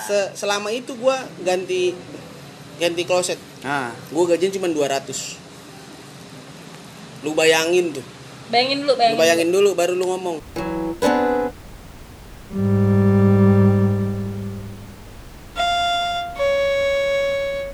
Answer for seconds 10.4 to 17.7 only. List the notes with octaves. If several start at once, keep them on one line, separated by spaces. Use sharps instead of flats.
E3 F#3
B3 C4 D4 G#4 B4
G#2 G3
F5
C#5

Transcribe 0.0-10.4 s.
se- selama itu gua ganti ganti kloset. Nah gue gajian cuma 200 lu bayangin tuh. Bayangin dulu, lu bayangin. bayangin dulu baru lu ngomong.